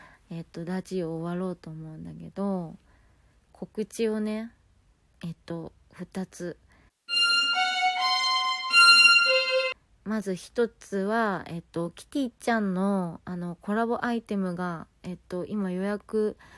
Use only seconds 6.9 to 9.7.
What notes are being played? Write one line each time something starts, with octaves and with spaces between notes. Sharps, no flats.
F6
F#5
C6
F6
C5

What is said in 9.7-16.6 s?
まず1つはえっとキティちゃんのあのコラボアイテムがえっと今予約